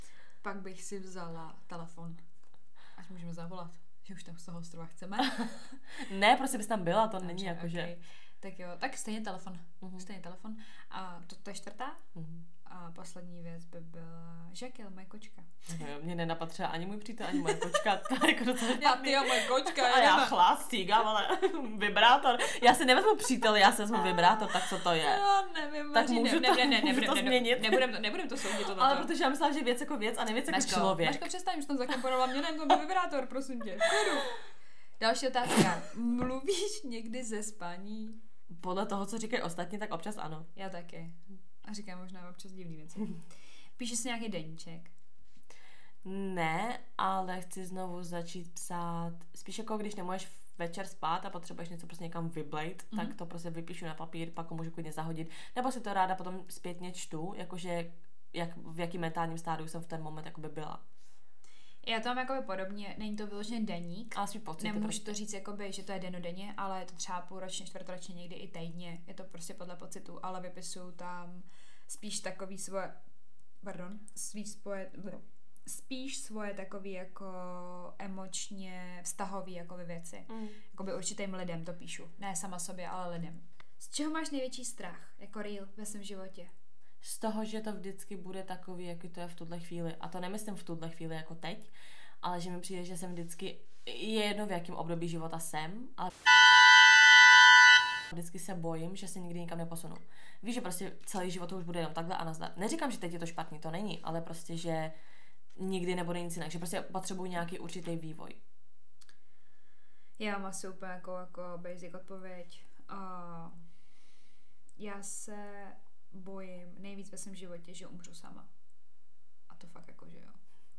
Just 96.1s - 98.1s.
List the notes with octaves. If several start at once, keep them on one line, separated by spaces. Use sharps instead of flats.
A5 B5 F#6 G6